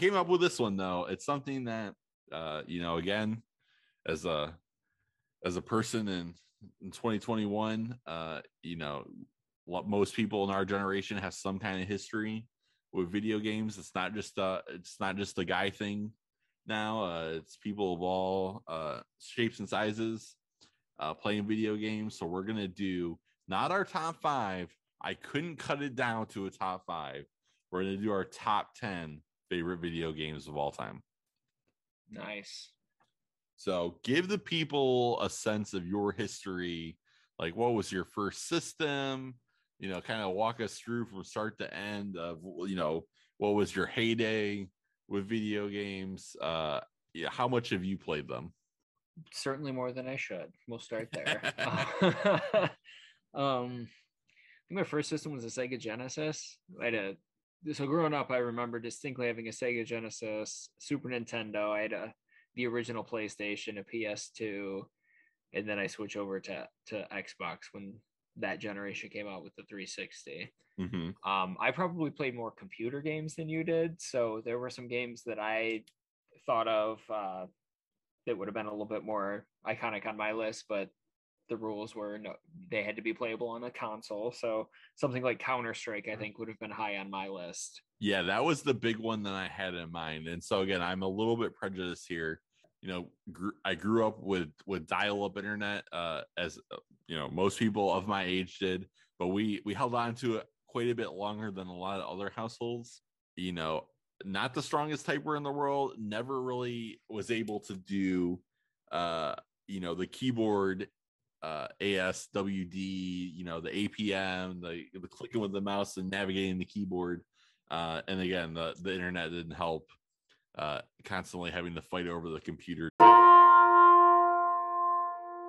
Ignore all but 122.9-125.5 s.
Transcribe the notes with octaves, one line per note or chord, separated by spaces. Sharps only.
F4 A#4